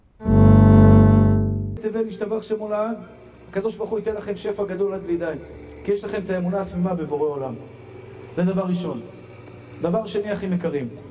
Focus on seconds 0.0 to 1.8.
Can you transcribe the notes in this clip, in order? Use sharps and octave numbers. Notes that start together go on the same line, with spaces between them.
G1 A3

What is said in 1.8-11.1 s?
תבל, ישתבח שמו לעד, הקדוש ברוך הוא ייתן לכם שפע גדול עד בלי די. כי יש לכם את האמונה התמימה בבורא עולם. זה דבר ראשון. דבר שני, אחים יקרים,